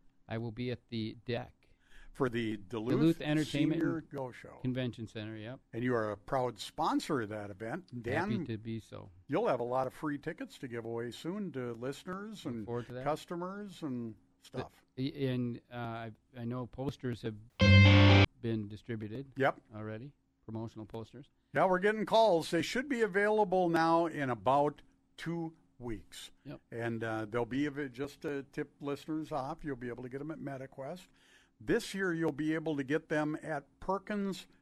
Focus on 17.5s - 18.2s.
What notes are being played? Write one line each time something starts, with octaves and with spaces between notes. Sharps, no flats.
G2 C5
D4
G4